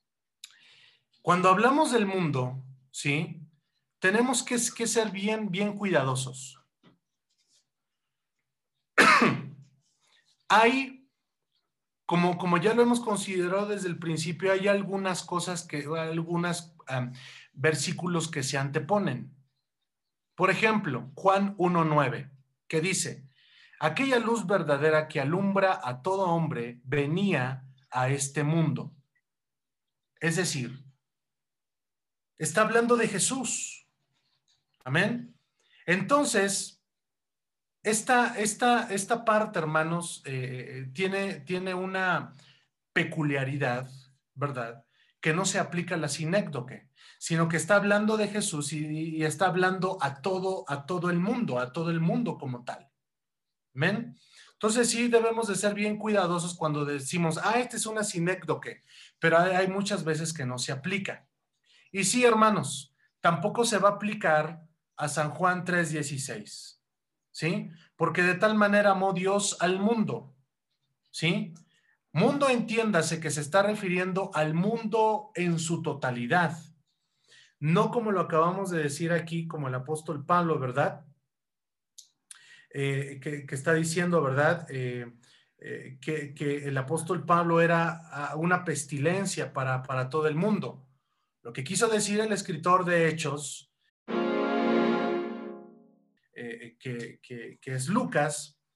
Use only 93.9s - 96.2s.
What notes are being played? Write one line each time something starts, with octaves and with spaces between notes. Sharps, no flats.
F3 G#3 A#3 C#4 F4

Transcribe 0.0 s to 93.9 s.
Cuando hablamos del mundo, ¿sí? Tenemos que, ser bien, bien cuidadosos. hay, como, como ya lo hemos considerado desde el principio, hay algunas cosas que, algunos versículos que se anteponen. Por ejemplo, Juan 1.9, que dice, aquella luz verdadera que alumbra a todo hombre venía a este mundo. Es decir, está hablando de Jesús. Amén. Entonces, esta, esta, esta parte, hermanos, eh, tiene, tiene una peculiaridad, ¿verdad? Que no se aplica a la sinécdoque, sino que está hablando de Jesús y, está hablando a todo, a todo el mundo, a todo el mundo como tal. Amén. Entonces sí debemos de ser bien cuidadosos cuando decimos, ah, esta es una sinécdoque, pero hay, hay muchas veces que no se aplica. Y sí, hermanos, tampoco se va a aplicar a San Juan 3:16, ¿sí? Porque de tal manera amó Dios al mundo, ¿sí? Mundo entiéndase que se está refiriendo al mundo en su totalidad, no como lo acabamos de decir aquí, como el apóstol Pablo, ¿verdad? Eh, que, está diciendo, ¿verdad? Eh, eh, que, el apóstol Pablo era una pestilencia para, todo el mundo. Lo que quiso decir el escritor de Hechos,